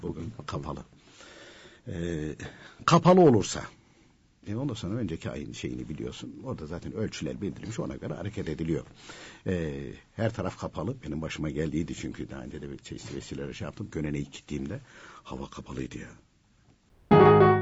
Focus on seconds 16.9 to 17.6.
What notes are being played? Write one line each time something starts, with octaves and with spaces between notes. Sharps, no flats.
G#2 D#3 G#3 G#4
F#4
G#4
F#4